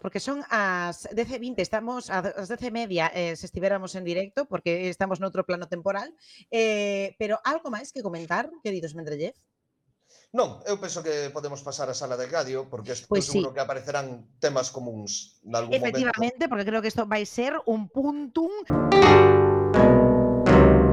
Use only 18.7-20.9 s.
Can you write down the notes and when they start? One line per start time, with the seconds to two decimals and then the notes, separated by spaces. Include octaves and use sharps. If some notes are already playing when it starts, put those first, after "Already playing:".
Already playing: D#2 D3 F3
18.92 G4
19.02 G2 D3 G3 F#4 G#4
19.74 C2 B2 G#3
20.46 C#2 C3 D#3 F#3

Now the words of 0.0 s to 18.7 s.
Porque son as 10.20, estamos ás 10.30 eh, se estiveramos en directo, porque estamos noutro plano temporal, eh, pero algo máis que comentar, queridos Mendrellev? Non, eu penso que podemos pasar á sala de radio porque estou pues pois seguro sí. que aparecerán temas comuns nalgún Efectivamente, momento. porque creo que isto vai ser un puntum,